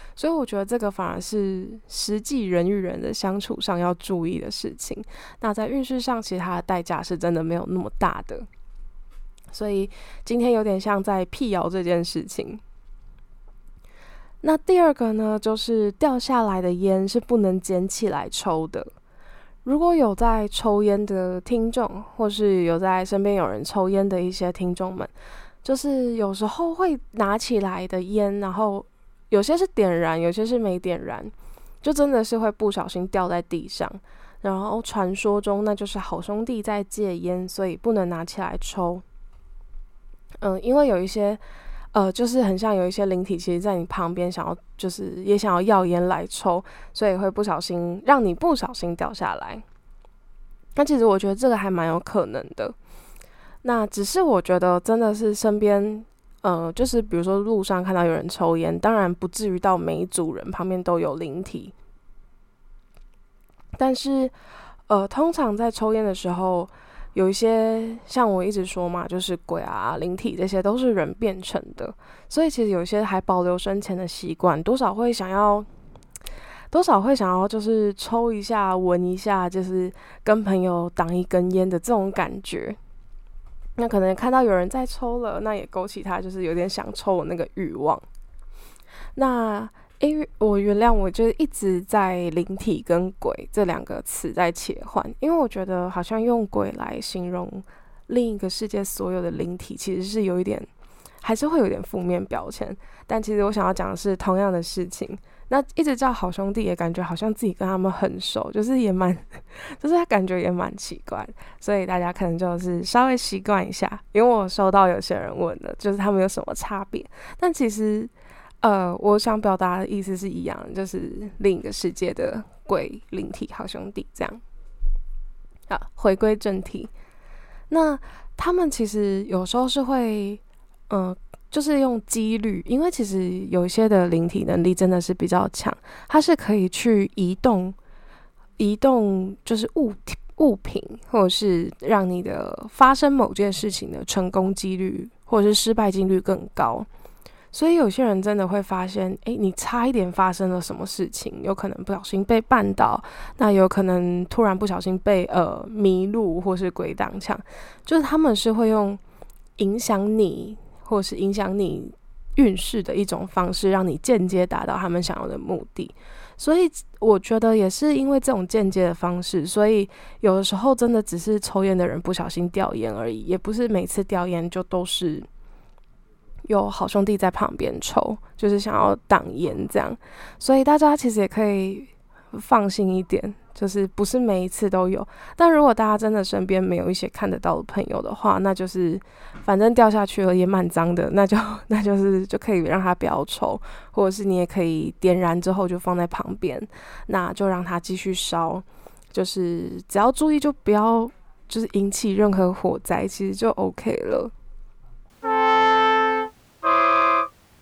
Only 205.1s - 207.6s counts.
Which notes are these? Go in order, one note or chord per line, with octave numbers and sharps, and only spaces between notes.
C4 A4
E4 C5 C#5 C6 D6 D#6